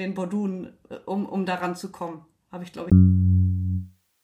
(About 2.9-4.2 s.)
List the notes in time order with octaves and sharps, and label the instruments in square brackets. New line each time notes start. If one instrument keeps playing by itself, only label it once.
[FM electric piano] F#2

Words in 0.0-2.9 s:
den Bordunen, äh, um, um daran zu kommen. Habe ich, glaube